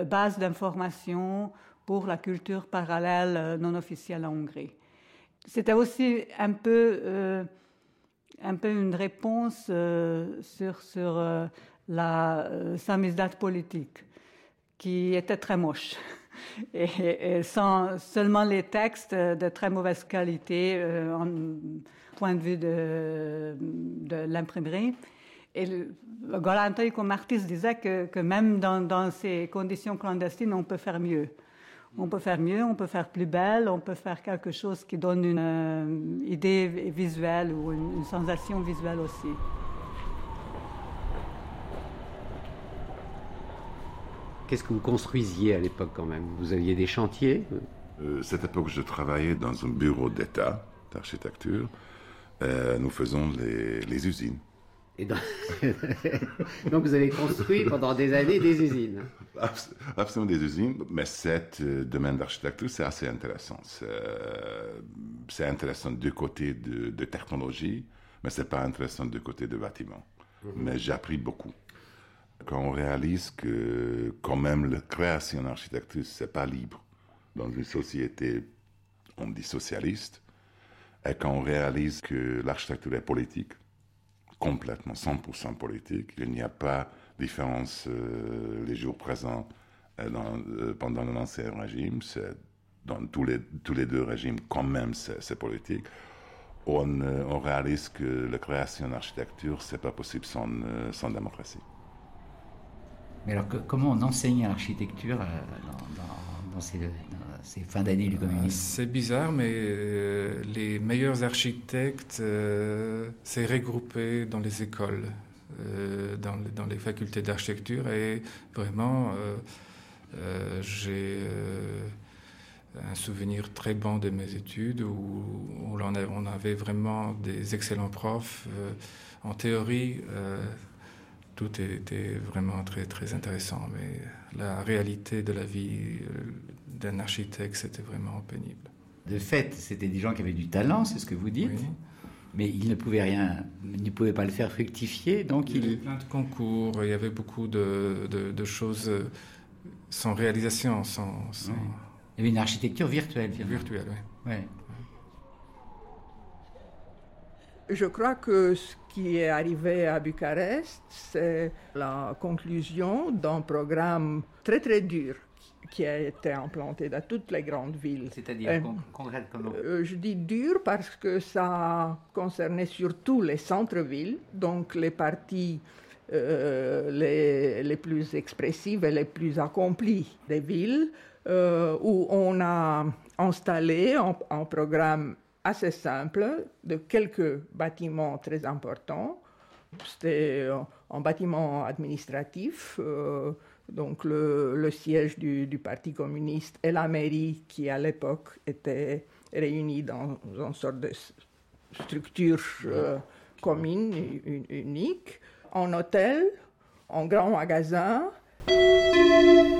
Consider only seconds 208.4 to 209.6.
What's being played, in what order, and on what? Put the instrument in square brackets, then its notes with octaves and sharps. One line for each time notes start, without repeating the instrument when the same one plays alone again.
[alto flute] F#4 [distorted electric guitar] E5
[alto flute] D4 [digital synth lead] F4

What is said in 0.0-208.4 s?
base d'information pour la culture parallèle euh, non officielle en Hongrie. C'était aussi un peu, euh, un peu une réponse euh, sur, sur euh, la samizdat politique, qui était très moche. Et, et, sans seulement les textes de très mauvaise qualité euh, en point de vue de, de l'imprimerie. Et Golantoy comme artiste disait que, que même dans, dans, ces conditions clandestines, on peut faire mieux. On peut faire mieux, on peut faire plus belle, on peut faire quelque chose qui donne une euh, idée visuelle ou une sensation visuelle aussi. Qu'est-ce que vous construisiez à l'époque quand même? Vous aviez des chantiers? Euh, Cette époque, je travaillais dans un bureau d'État d'architecture. Euh, nous faisons les, les usines. Et donc... donc vous avez construit pendant des années des usines. Abs absolument des usines, mais cet euh, domaine d'architecture, c'est assez intéressant. C'est euh, intéressant du côté de, de technologie, mais c'est pas intéressant du côté de bâtiment. -hmm. Mais j'ai appris beaucoup. Quand on réalise que quand même la création d'architecture, c'est pas libre dans une société, on dit socialiste, et quand on réalise que l'architecture est politique, complètement 100% politique, il n'y a pas différence euh, les jours présents euh, dans, euh, pendant l'ancien régime, c'est dans tous les, tous les deux régimes quand même c'est politique. On, on, réalise que la création d'architecture, c'est pas possible sans, sans démocratie. Mais alors, que, comment on enseigne l'architecture dans, dans, dans, ces, dans, ces, fins d'année du communisme? C'est bizarre, mais euh, les meilleurs architectes euh, s'est regroupé dans les écoles, euh, dans, les, facultés d'architecture, et vraiment, j'ai un souvenir très bon de mes études où on avait vraiment des excellents profs. en théorie, tout était vraiment très très intéressant, mais la réalité de la vie d'un architecte, c'était vraiment pénible. De fait, c'était des gens qui avaient du talent, c'est ce que vous dites, oui. mais ils ne pouvaient rien, ils ne pouvaient pas le faire fructifier, donc il y avait plein de concours, il y avait beaucoup de, de, de choses sans réalisation, sans, sans... Oui. Il y avait une architecture virtuelle, finalement. Virtuelle, oui. Ouais. Je crois que ce qui est arrivé à Bucarest, c'est la conclusion d'un programme très très dur qui a été implanté dans toutes les grandes villes. C'est-à-dire euh, concrètement? euh, Je dis dur parce que ça concernait surtout les centres-villes, donc les parties euh, les, les, plus expressives et les plus accomplies des villes, euh, où on a installé un, un programme assez simple de quelques bâtiments très importants. C'était un bâtiment administratif, euh, donc le, siège du, Parti communiste et la mairie qui à l'époque était réunis dans une sorte de structure euh, commune, unique, un hôtel, un grand magasin